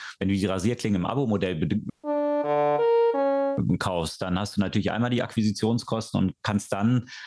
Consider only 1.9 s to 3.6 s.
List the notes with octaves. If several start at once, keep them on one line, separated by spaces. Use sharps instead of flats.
D4
D3
A#4
C#4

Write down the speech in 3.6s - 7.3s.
kaufst, dann hast du natürlich einmal die Akquisitionskosten und kannst dann